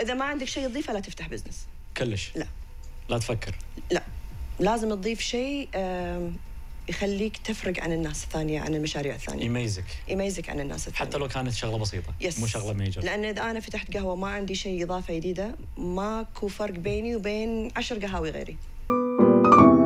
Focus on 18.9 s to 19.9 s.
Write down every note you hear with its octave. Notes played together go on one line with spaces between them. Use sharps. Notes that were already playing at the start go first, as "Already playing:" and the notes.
Already playing: B3 D6
A#2 G3 B3
D#6
D6
E2 C3 E3 C#6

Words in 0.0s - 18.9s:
إذا ما عندك شيء تضيفه لا تفتح business كلش؟ لا. لا تفكر؟ لا. لازم تضيف شيء يخليك تفرق عن الناس الثانية عن المشاريع الثانية. يميزك. يميزك عن الناس الثانية. حتى لو كانت شغلة بسيطة yes مو شغلة major لأن إذا أنا فتحت قهوة ما عندي شيء إضافة جديدة ماكو فرق بيني وبين عشر قهاوي غيري.